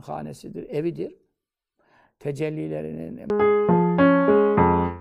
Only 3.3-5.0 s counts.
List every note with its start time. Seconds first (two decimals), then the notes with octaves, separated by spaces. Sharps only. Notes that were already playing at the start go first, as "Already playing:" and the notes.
Already playing: G#3
3.39 G#4
3.69 F3
3.98 C#4
4.28 G#3
4.57 F2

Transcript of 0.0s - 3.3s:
hanesidir, evidir. Tecellilerinin